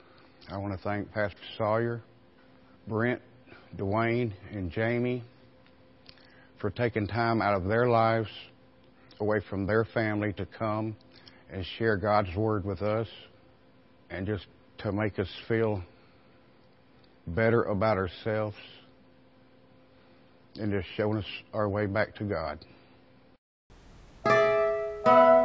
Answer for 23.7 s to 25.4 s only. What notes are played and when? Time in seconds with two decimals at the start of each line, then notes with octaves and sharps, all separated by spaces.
24.26 G#4 D5 E5
25.06 B3 E5 F#5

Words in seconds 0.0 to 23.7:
I want to thank Pastor Sawyer, Brent, Dwayne and Jamie for taking time out of their lives away from their family to come and share God's Word with us and just to make us feel better about ourselves and just showing us our way back to God.